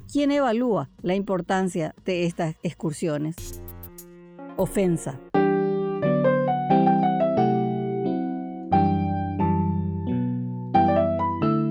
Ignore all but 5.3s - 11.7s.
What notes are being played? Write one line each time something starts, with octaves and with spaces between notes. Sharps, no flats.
E3 G3 D4 G4
D3 F#3 B3 D5
C5
F#5
E3 G3 C4 E4 G5
G5
F#5
E5
C3 F#3 A3 E4 G4 F#5
F#3 C4 E4
F#2 E3 G3 D4 G5
F#2 E3 G3 A5
B2 F#3 B3
F#2 E3 G3 B3 E4 G5
D5
E5
B5
D3 A3 E4 E6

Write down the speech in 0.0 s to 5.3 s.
¿Quién evalúa la importancia de estas excursiones? Ofensa.